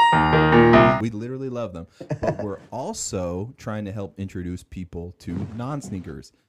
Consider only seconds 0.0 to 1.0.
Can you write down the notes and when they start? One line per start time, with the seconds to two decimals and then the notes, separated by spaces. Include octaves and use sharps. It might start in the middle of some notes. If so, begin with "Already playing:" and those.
Already playing: A#5
0.12 D#2
0.33 D#3
0.52 A#2
0.73 C2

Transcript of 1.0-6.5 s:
we literally love them, but we're also trying to help introduce people to non-sneakers